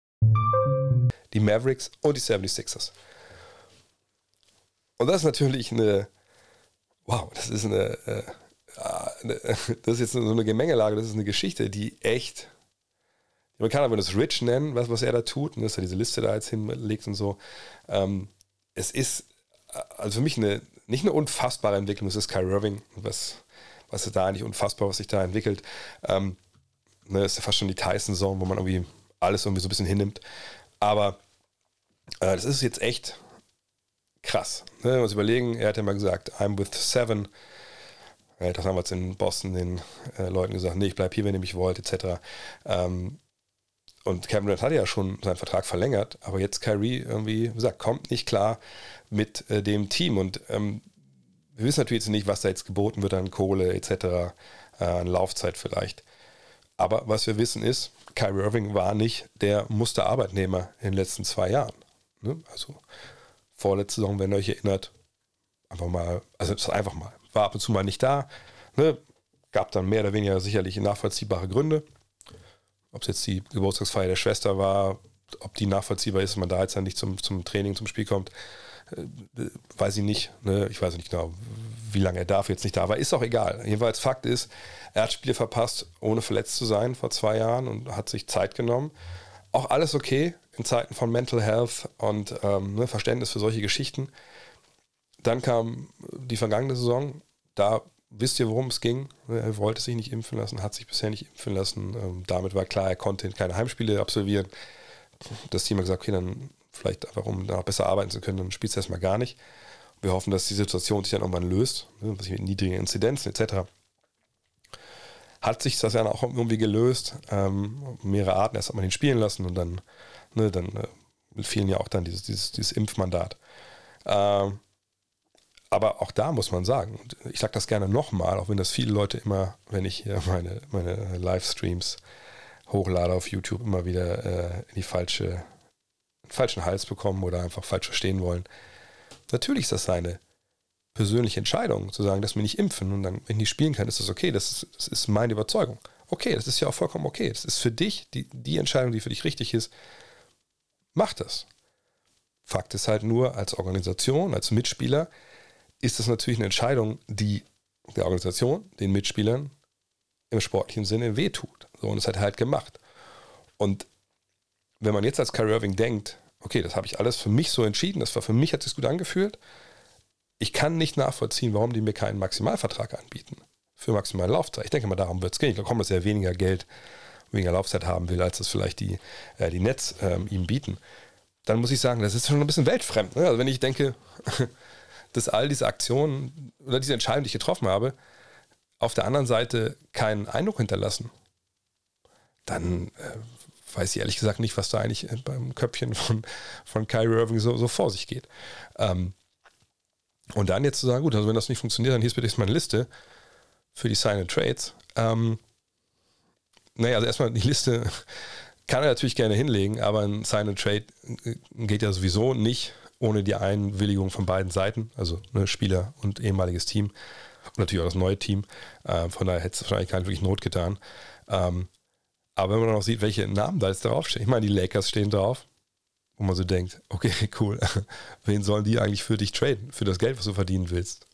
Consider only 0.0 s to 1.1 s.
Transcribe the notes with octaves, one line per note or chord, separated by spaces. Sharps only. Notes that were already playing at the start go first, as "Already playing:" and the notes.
A2
D6
C5
C#3
B2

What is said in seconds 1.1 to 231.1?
die Mavericks und die 76ers. Und das ist natürlich eine, wow, das ist eine, äh, eine das ist jetzt so eine Gemengelage, das ist eine Geschichte, die echt die Amerikaner würden es rich nennen, was, was er da tut, und dass er diese Liste da jetzt hinlegt und so. Ähm, es ist äh, also für mich eine, nicht eine unfassbare Entwicklung, es ist Kyrie Irving, was, was ist da eigentlich unfassbar, was sich da entwickelt. Ähm, ne, ist ja fast schon die Tyson-Zone, wo man irgendwie alles irgendwie so ein bisschen hinnimmt. Aber äh, das ist jetzt echt krass. Ne? Wenn wir uns überlegen, er hat ja mal gesagt, I'm with seven. Das haben wir jetzt in Boston den äh, Leuten gesagt, nee, ich bleibe hier, wenn ihr mich wollt, etc. Ähm, und Kevin Durant hat ja schon seinen Vertrag verlängert, aber jetzt Kyrie irgendwie, wie gesagt, kommt nicht klar mit äh, dem Team. Und ähm, wir wissen natürlich jetzt nicht, was da jetzt geboten wird an Kohle etc., äh, an Laufzeit vielleicht. Aber was wir wissen ist, Kyrie Irving war nicht der Musterarbeitnehmer in den letzten zwei Jahren. Ne? Also vorletzte Saison, wenn ihr euch erinnert, einfach mal, also einfach mal, war ab und zu mal nicht da. Ne? Gab dann mehr oder weniger sicherlich nachvollziehbare Gründe. Ob es jetzt die Geburtstagsfeier der Schwester war, ob die nachvollziehbar ist, wenn man da jetzt dann nicht zum, zum Training, zum Spiel kommt, äh, weiß ich nicht. Ne? Ich weiß nicht genau, wie lange er dafür jetzt nicht da war. Ist auch egal. Jedenfalls Fakt ist, er hat Spiele verpasst, ohne verletzt zu sein vor zwei Jahren und hat sich Zeit genommen. Auch alles okay in Zeiten von Mental Health und ähm, ne, Verständnis für solche Geschichten. Dann kam die vergangene Saison. Da wisst ihr, worum es ging. Er wollte sich nicht impfen lassen, hat sich bisher nicht impfen lassen. Ähm, damit war klar, er konnte keine Heimspiele absolvieren. Das Team hat gesagt, okay, dann vielleicht einfach, um da besser arbeiten zu können, dann spielst du erstmal gar nicht. Wir hoffen, dass die Situation sich dann irgendwann löst, ne, mit niedrigen Inzidenzen etc. Hat sich das ja auch irgendwie gelöst. Ähm, mehrere Arten, erst hat man ihn spielen lassen und dann, ne, dann äh, fielen ja auch dann dieses, dieses, dieses Impfmandat. Ähm, aber auch da muss man sagen, ich sage das gerne nochmal, auch wenn das viele Leute immer, wenn ich hier meine, meine Livestreams hochlade auf YouTube, immer wieder äh, in die falsche falschen Hals bekommen oder einfach falsch verstehen wollen. Natürlich ist das seine persönliche Entscheidung, zu sagen, dass wir nicht impfen und dann, wenn ich nicht spielen kann, ist das okay. Das ist, das ist meine Überzeugung. Okay, das ist ja auch vollkommen okay. Das ist für dich die, die Entscheidung, die für dich richtig ist. Mach das. Fakt ist halt nur, als Organisation, als Mitspieler, ist das natürlich eine Entscheidung, die der Organisation, den Mitspielern im sportlichen Sinne wehtut. So, und das hat er halt gemacht. Und wenn man jetzt als Kyrie Irving denkt, okay, das habe ich alles für mich so entschieden, das war für mich, hat sich gut angefühlt, ich kann nicht nachvollziehen, warum die mir keinen Maximalvertrag anbieten für maximale Laufzeit. Ich denke mal, darum wird es gehen. Ich glaube, dass er weniger Geld, weniger Laufzeit haben will, als das vielleicht die, äh, die Nets ähm, ihm bieten. Dann muss ich sagen, das ist schon ein bisschen weltfremd. Ne? Also wenn ich denke, dass all diese Aktionen oder diese Entscheidungen, die ich getroffen habe, auf der anderen Seite keinen Eindruck hinterlassen, dann äh, weiß ich ehrlich gesagt nicht, was da eigentlich äh, beim Köpfchen von, von Kyrie Irving so, so vor sich geht. Ähm, und dann jetzt zu sagen, gut, also wenn das nicht funktioniert, dann hier ist bitte meine Liste für die Sign and Trades. Ähm, naja, also erstmal die Liste kann er natürlich gerne hinlegen, aber ein Sign and Trade äh, geht ja sowieso nicht ohne die Einwilligung von beiden Seiten, also ne, Spieler und ehemaliges Team und natürlich auch das neue Team. Äh, von daher hätte es wahrscheinlich nicht wirklich Not getan. Ähm, aber wenn man noch sieht, welche Namen da jetzt draufstehen, ich meine, die Lakers stehen drauf, wo man so denkt, okay, cool, wen sollen die eigentlich für dich traden, für das Geld, was du verdienen willst?